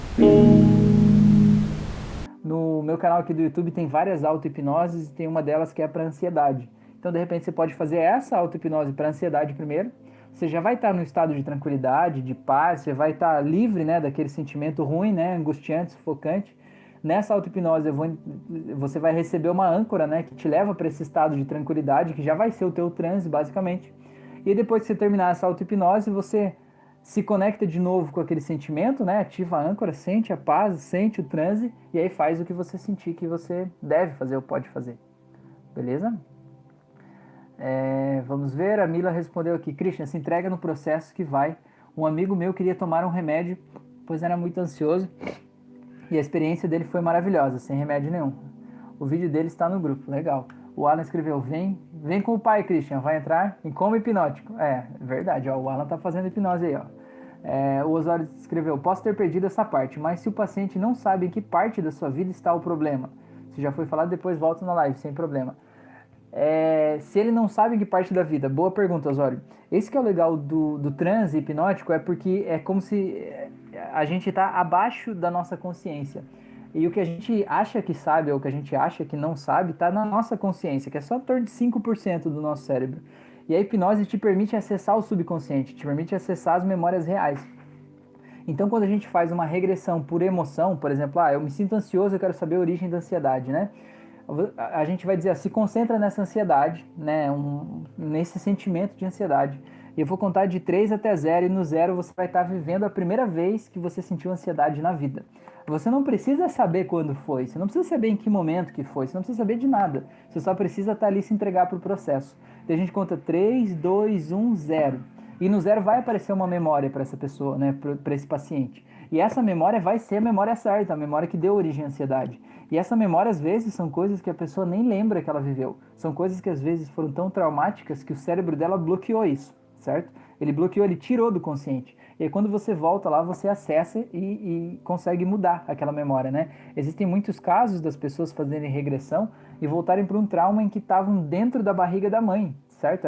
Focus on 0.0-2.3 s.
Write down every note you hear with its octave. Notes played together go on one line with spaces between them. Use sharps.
A#2 D#3 G#3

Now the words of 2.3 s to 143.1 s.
No meu canal aqui do YouTube tem várias auto-hipnoses e tem uma delas que é para ansiedade. Então, de repente, você pode fazer essa auto-hipnose para ansiedade primeiro. Você já vai estar no estado de tranquilidade, de paz, você vai estar livre né, daquele sentimento ruim, né, angustiante, sufocante. Nessa auto-hipnose, você vai receber uma âncora né, que te leva para esse estado de tranquilidade, que já vai ser o teu transe, basicamente. E depois que você terminar essa auto-hipnose, você se conecta de novo com aquele sentimento, né? Ativa a âncora, sente a paz, sente o transe e aí faz o que você sentir que você deve fazer ou pode fazer. Beleza? É, vamos ver, a Mila respondeu aqui: Christian, se entrega no processo que vai. Um amigo meu queria tomar um remédio, pois era muito ansioso e a experiência dele foi maravilhosa, sem remédio nenhum. O vídeo dele está no grupo, legal. O Alan escreveu: Vem, vem com o pai, Christian, vai entrar em como hipnótico. É, verdade, ó, o Alan tá fazendo hipnose aí, ó. É, o Osório escreveu: Posso ter perdido essa parte, mas se o paciente não sabe em que parte da sua vida está o problema, se já foi falado, depois volta na live, sem problema. É, se ele não sabe em que parte da vida, boa pergunta, Osório. Esse que é o legal do, do transe hipnótico, é porque é como se é, a gente está abaixo da nossa consciência. E o que a gente acha que sabe ou o que a gente acha que não sabe está na nossa consciência, que é só em torno de 5% do nosso cérebro. E a hipnose te permite acessar o subconsciente, te permite acessar as memórias reais. Então, quando a gente faz uma regressão por emoção, por exemplo, ah, eu me sinto ansioso, eu quero saber a origem da ansiedade, né? A gente vai dizer, ah, se concentra nessa ansiedade, né? Um, nesse sentimento de ansiedade. E eu vou contar de 3 até 0, e no 0 você vai estar vivendo a primeira vez que você sentiu ansiedade na vida. Você não precisa saber quando foi, você não precisa saber em que momento que foi, você não precisa saber de nada. Você só precisa estar ali se entregar para o processo. Daí a gente conta 3, 2, 1, 0. E no zero vai aparecer uma memória para essa pessoa, né, para esse paciente. E essa memória vai ser a memória certa, a memória que deu origem à ansiedade. E essa memória, às vezes, são coisas que a pessoa nem lembra que ela viveu. São coisas que, às vezes, foram tão traumáticas que o cérebro dela bloqueou isso, certo? Ele bloqueou, ele tirou do consciente. E aí, quando você volta lá, você acessa e, e, consegue mudar aquela memória, né? Existem muitos casos das pessoas fazerem regressão e voltarem para um trauma em que estavam dentro da barriga da mãe, certo?